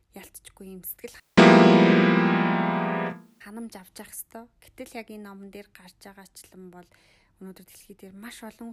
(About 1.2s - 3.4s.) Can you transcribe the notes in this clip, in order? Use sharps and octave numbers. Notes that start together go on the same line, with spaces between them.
F3 G3 G#3 A#3 B3 E4